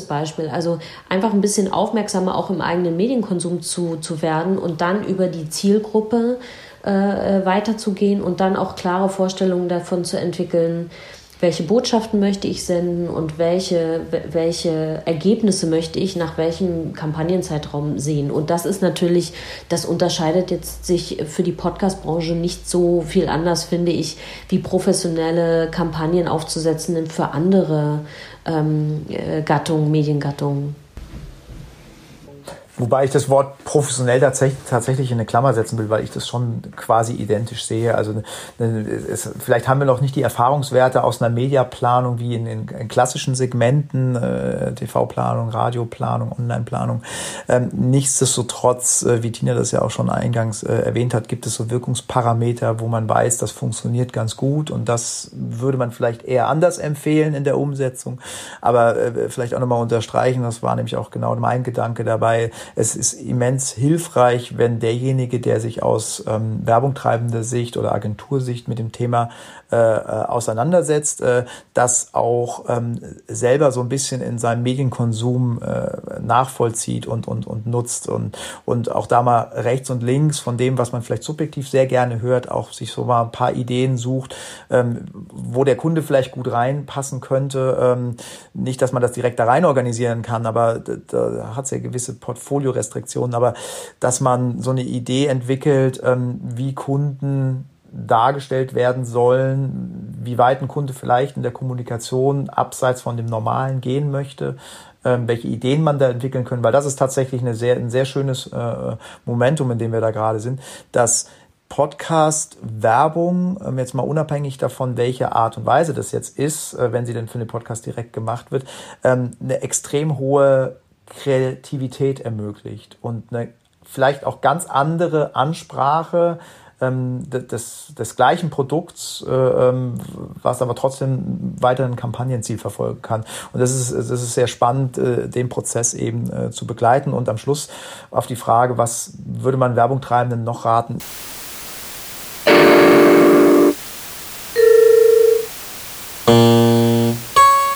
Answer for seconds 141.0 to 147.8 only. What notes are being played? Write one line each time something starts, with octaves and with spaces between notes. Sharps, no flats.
D4 F4 G4 A4 A#4 D5
A4 A#4
A#2
C#5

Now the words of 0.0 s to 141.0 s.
Beispiel. Also einfach ein bisschen aufmerksamer auch im eigenen Medienkonsum zu, zu werden und dann über die Zielgruppe äh, äh weiterzugehen und dann auch klare Vorstellungen davon zu entwickeln, welche Botschaften möchte ich senden und welche, welche Ergebnisse möchte ich nach welchem Kampagnenzeitraum sehen. Und das ist natürlich, das unterscheidet jetzt sich für die Podcast-Branche nicht so viel anders, finde ich, wie professionelle Kampagnen aufzusetzen für andere ähm, äh, Gattungen, Mediengattungen. Wobei ich das Wort professionell tatsächlich, tatsächlich in eine Klammer setzen will, weil ich das schon quasi identisch sehe. Also es, vielleicht haben wir noch nicht die Erfahrungswerte aus einer Mediaplanung wie in, in, in klassischen Segmenten, äh, TV-Planung, Radioplanung, Online-Planung. Ähm, nichtsdestotrotz, äh, wie Tina das ja auch schon eingangs äh, erwähnt hat, gibt es so Wirkungsparameter, wo man weiß, das funktioniert ganz gut und das würde man vielleicht eher anders empfehlen in der Umsetzung. Aber äh, vielleicht auch nochmal unterstreichen, das war nämlich auch genau mein Gedanke dabei. Es ist immens hilfreich, wenn derjenige, der sich aus ähm, Werbung treibender Sicht oder Agentursicht mit dem Thema äh, äh, auseinandersetzt, äh, das auch ähm, selber so ein bisschen in seinem Medienkonsum äh, nachvollzieht und, und, und nutzt und, und auch da mal rechts und links von dem, was man vielleicht subjektiv sehr gerne hört, auch sich so mal ein paar Ideen sucht, ähm, wo der Kunde vielleicht gut reinpassen könnte. Ähm, nicht, dass man das direkt da rein organisieren kann, aber da, da hat es ja gewisse Portfoliorestriktionen, aber dass man so eine Idee entwickelt, ähm, wie Kunden dargestellt werden sollen, wie weit ein Kunde vielleicht in der Kommunikation abseits von dem Normalen gehen möchte, ähm, welche Ideen man da entwickeln können, weil das ist tatsächlich eine sehr, ein sehr schönes äh, Momentum, in dem wir da gerade sind, dass Podcast-Werbung, ähm, jetzt mal unabhängig davon, welche Art und Weise das jetzt ist, äh, wenn sie denn für den Podcast direkt gemacht wird, eine extrem hohe Kreativität ermöglicht und eine vielleicht auch ganz andere Ansprache ähm, des, des gleichen Produkts, äh, ähm, was aber trotzdem weiter ein Kampagnenziel verfolgen kann. Und das ist, das ist sehr spannend, äh, den Prozess eben äh, zu begleiten. Und am Schluss auf die Frage, was würde man Werbung Treibenden noch raten,